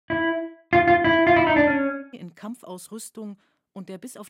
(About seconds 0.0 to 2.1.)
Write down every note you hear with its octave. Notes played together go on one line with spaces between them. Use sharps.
E4
F4
F4
E4
F4
E4
D#4
D4
C#4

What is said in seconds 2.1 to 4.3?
in Kampfausrüstung und der bis auf